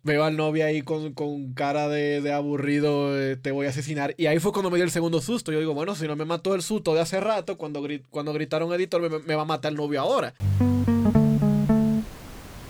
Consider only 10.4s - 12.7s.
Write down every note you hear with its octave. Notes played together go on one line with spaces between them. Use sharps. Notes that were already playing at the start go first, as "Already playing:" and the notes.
Already playing: G2 D3
B3
A#3
G#3
G2 D3 A3
G#3
A3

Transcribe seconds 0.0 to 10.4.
Veo al novio ahí con, con cara de, aburrido, eh, te voy a asesinar. Y ahí fue cuando me dio el segundo susto. Yo digo, bueno, si no me mató el susto de hace rato, cuando, gri- cuando gritaron editor, me, me va a matar el novio ahora.